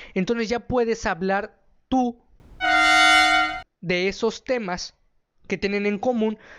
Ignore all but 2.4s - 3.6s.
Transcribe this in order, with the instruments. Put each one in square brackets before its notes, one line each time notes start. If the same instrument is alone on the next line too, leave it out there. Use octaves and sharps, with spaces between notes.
[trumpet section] D#4 F5 F#5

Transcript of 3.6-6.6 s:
de esos temas que tienen en común,